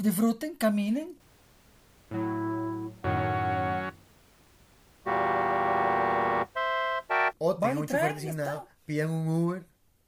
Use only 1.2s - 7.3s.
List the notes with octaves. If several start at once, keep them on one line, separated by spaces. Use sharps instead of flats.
A2 F#3 E4
F#2 A2 D#3 F#3 C#4 F#5
E2 A#2 G3 A#3 F#4 G4
C5 E5 C6
F#4 A#4 D5 E5 G5 A5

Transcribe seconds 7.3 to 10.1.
O van designado, está. pidan un Uber,